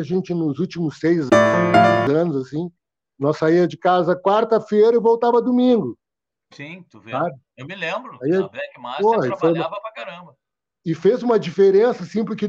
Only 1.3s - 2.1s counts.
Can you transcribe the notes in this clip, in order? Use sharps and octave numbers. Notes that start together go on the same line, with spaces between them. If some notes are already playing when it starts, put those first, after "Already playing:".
A2 D5
F3
A2 F5
D5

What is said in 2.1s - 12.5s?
anos, assim, nós saía de casa quarta-feira e voltava domingo. Sim, tu vê. Sabe? Eu me lembro. Aí, a Black Master pô, trabalhava pra caramba. E fez uma diferença, assim, porque